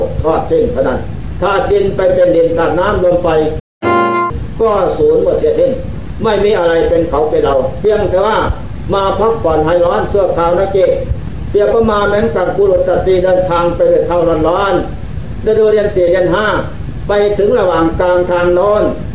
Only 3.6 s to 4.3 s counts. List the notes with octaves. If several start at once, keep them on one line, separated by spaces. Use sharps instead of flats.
A#2 G#3 C#4 F4 G4 A#4